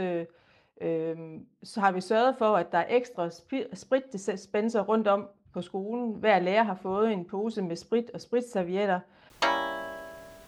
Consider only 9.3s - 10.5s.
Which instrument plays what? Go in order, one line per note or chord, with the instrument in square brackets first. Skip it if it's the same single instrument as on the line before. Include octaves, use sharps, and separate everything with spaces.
[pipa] G3 A#3 C#4 E4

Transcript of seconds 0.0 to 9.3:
øh, øh, så har vi sørget for, at der er ekstra spritdispenser rundt om på skolen. Hver lærer har fået en pose med sprit og spritservietter.